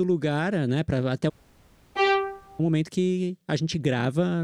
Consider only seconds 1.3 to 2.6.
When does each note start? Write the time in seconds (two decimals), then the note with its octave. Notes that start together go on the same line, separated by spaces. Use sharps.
1.96 G4